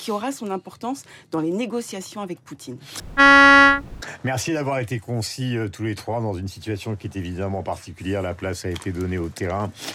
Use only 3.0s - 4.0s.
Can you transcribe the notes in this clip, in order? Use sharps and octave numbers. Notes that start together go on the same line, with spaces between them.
C#4